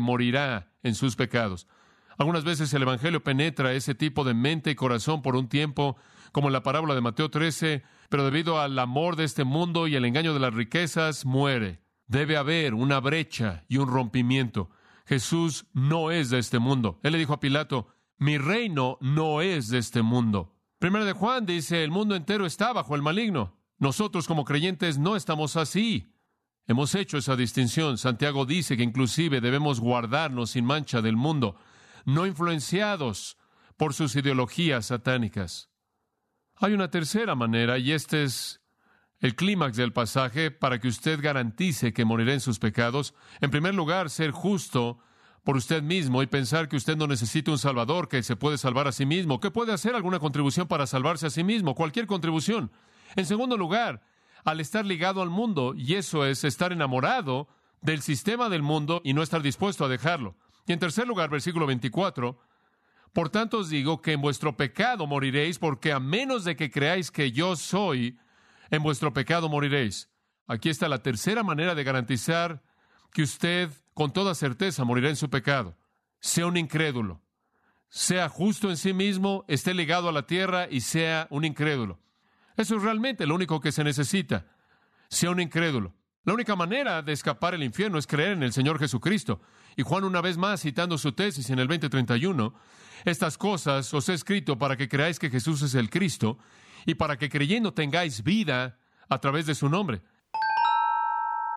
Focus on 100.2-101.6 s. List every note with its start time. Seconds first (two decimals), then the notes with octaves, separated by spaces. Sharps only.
100.34 A5
100.42 G6
100.50 G#5
100.57 A#5
100.65 E6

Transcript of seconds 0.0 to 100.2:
morirá en sus pecados. Algunas veces el Evangelio penetra ese tipo de mente y corazón por un tiempo, como en la parábola de Mateo 13, pero debido al amor de este mundo y el engaño de las riquezas, muere. Debe haber una brecha y un rompimiento. Jesús no es de este mundo. Él le dijo a Pilato, mi reino no es de este mundo. Primero de Juan dice, el mundo entero está bajo el maligno. Nosotros como creyentes no estamos así. Hemos hecho esa distinción. Santiago dice que inclusive debemos guardarnos sin mancha del mundo, no influenciados por sus ideologías satánicas. Hay una tercera manera, y este es el clímax del pasaje para que usted garantice que morirá en sus pecados. En primer lugar, ser justo por usted mismo y pensar que usted no necesita un Salvador, que se puede salvar a sí mismo, que puede hacer alguna contribución para salvarse a sí mismo, cualquier contribución. En segundo lugar, al estar ligado al mundo, y eso es estar enamorado del sistema del mundo y no estar dispuesto a dejarlo. Y en tercer lugar, versículo 24, por tanto os digo que en vuestro pecado moriréis, porque a menos de que creáis que yo soy, en vuestro pecado moriréis. Aquí está la tercera manera de garantizar que usted con toda certeza morirá en su pecado. Sea un incrédulo. Sea justo en sí mismo, esté ligado a la tierra y sea un incrédulo. Eso es realmente lo único que se necesita. Sea un incrédulo. La única manera de escapar el infierno es creer en el Señor Jesucristo. Y Juan una vez más, citando su tesis en el 2031, estas cosas os he escrito para que creáis que Jesús es el Cristo y para que creyendo tengáis vida a través de su nombre.